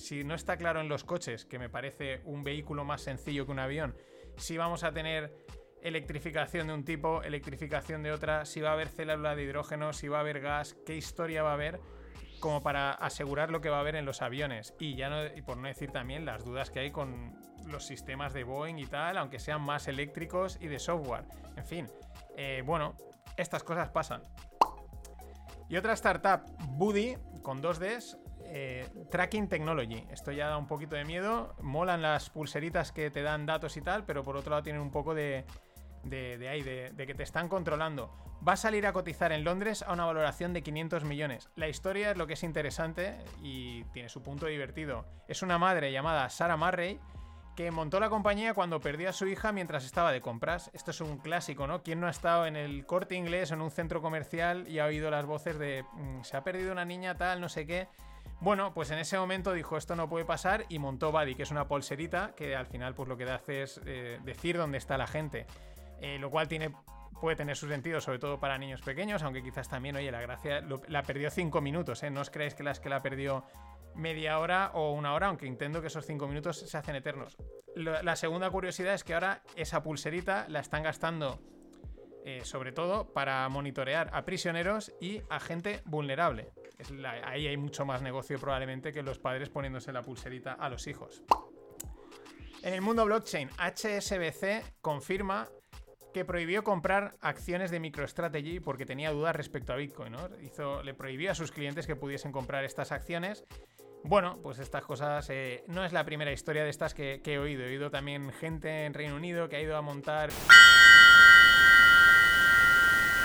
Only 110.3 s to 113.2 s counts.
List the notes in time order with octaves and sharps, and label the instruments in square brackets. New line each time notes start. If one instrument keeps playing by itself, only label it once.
[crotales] F6 G6 A#6 B6 F#7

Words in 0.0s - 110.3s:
Si no está claro en los coches, que me parece un vehículo más sencillo que un avión, si vamos a tener electrificación de un tipo, electrificación de otra, si va a haber célula de hidrógeno, si va a haber gas, qué historia va a haber como para asegurar lo que va a haber en los aviones. Y ya no, por no decir también las dudas que hay con los sistemas de Boeing y tal, aunque sean más eléctricos y de software. En fin, eh, bueno, estas cosas pasan. Y otra startup, Buddy, con dos Ds, eh, Tracking Technology. Esto ya da un poquito de miedo. Molan las pulseritas que te dan datos y tal, pero por otro lado tienen un poco de, de, ahí, de, de, que te están controlando. Va a salir a cotizar en Londres a una valoración de 500 millones. La historia es lo que es interesante y tiene su punto divertido. Es una madre llamada Sarah Murray que montó la compañía cuando perdió a su hija mientras estaba de compras. Esto es un clásico, ¿no? ¿Quién no ha estado en el corte inglés en un centro comercial y ha oído las voces de mm, se ha perdido una niña tal, no sé qué? Bueno, pues en ese momento dijo esto no puede pasar y montó Buddy, que es una pulserita que al final pues lo que hace es eh, decir dónde está la gente. Eh, lo cual tiene, puede tener su sentido, sobre todo para niños pequeños, aunque quizás también, oye, la gracia la perdió cinco minutos, ¿eh? No os creéis que las que la perdió media hora o una hora, aunque intento que esos cinco minutos se hacen eternos. La segunda curiosidad es que ahora esa pulserita la están gastando eh, sobre todo para monitorear a prisioneros y a gente vulnerable. ahí hay mucho más negocio probablemente que los padres poniéndose la pulserita a los hijos. En el mundo blockchain, HSBC confirma que prohibió comprar acciones de MicroStrategy porque tenía dudas respecto a Bitcoin. Hizo, le prohibió a sus clientes que pudiesen comprar estas acciones. Bueno, pues estas cosas eh, no es la primera historia de estas que, he oído. He oído también gente en Reino Unido que ha ido a montar...